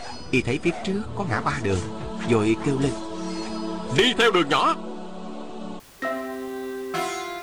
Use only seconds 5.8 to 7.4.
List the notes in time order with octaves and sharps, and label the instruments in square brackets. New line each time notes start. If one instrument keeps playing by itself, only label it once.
[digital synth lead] C4 [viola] G4 [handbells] E5 E6 A#6
[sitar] E4 F4 [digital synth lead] F#5 [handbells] E6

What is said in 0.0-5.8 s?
Y thấy phía trước có ngã ba đường Rồi kêu lên. Đi theo đường nhỏ.